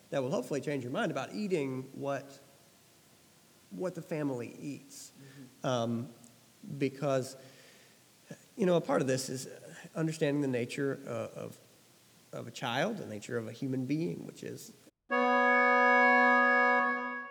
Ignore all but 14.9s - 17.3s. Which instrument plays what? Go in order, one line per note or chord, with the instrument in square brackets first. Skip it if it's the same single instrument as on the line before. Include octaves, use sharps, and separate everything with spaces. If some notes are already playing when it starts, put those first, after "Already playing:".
[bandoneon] B3 C#5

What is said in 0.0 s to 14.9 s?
that will hopefully change your mind about eating what what the family eats, um, because you know a part of this is understanding the nature uh, of of a child, the nature of a human being, which is